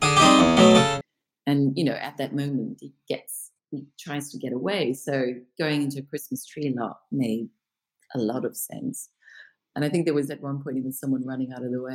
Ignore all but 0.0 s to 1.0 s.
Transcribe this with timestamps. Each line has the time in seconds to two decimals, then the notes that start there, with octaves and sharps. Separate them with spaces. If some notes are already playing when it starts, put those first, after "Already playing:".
0.02 D3 G#4
0.16 G4
0.20 G3 C4 D#4 G#4
0.39 E2
0.57 B2 F#3 A3
0.75 C#3 A4